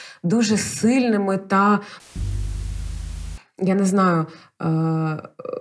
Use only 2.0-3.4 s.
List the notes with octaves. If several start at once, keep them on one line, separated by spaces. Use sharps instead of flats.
G1 D#2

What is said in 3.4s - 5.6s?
я не знаю, е,